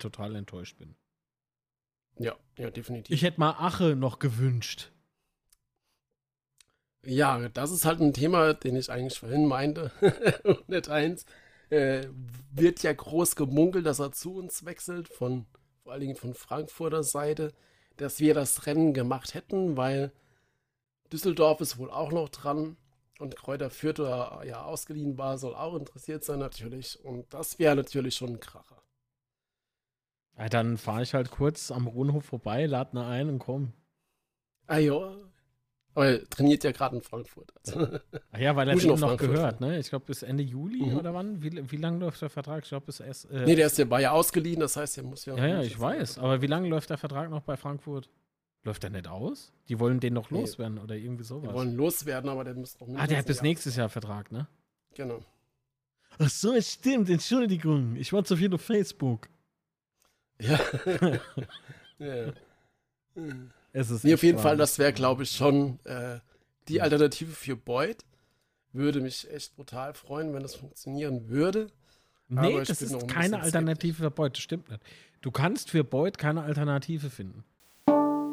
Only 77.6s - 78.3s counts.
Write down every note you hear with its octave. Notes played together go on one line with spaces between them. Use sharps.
D4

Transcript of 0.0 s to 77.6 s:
total enttäuscht bin. Ja, ja, definitiv. Ich hätte mal Ache noch gewünscht. Ja, das ist halt ein Thema, den ich eigentlich vorhin meinte. Und nicht eins. Äh, wird ja groß gemunkelt, dass er zu uns wechselt, von, vor allen Dingen von Frankfurter Seite, dass wir das Rennen gemacht hätten, weil Düsseldorf ist wohl auch noch dran und Kräuter Fürth oder ja ausgeliehen war, soll auch interessiert sein natürlich. Und das wäre natürlich schon ein Kracher. Ja, dann fahre ich halt kurz am Rohnhof vorbei, lade ne ein und komm. Ah ja. Aber er trainiert ja gerade in Frankfurt. Also, Ach ja, weil er den noch gehört, ne? Ich glaube bis Ende Juli Mhm. oder wann? Wie, wie lange läuft der Vertrag? Ich glaube bis erst. Äh, nee, der ist ja, ja ausgeliehen, das heißt, er muss ja. ja, ja, ich weiß. Aber wie lange läuft der Vertrag noch bei Frankfurt? Läuft der nicht aus? Die wollen den noch Nee. loswerden oder irgendwie sowas. wollen loswerden, aber der muss noch ah, der hat bis Jahr- nächstes Jahr Vertrag, ne? Genau. Ach so, es stimmt. Entschuldigung. Ich war zu viel auf Facebook. Ja. ja. Es ist Nee, auf jeden. Fall, das wäre, glaube ich, schon äh, die Alternative für Boyd. Würde mich echt brutal freuen, wenn das funktionieren würde. Nee, Aber das ist ein keine Alternative für Beut. Das stimmt nicht. Du kannst für Beut keine Alternative finden.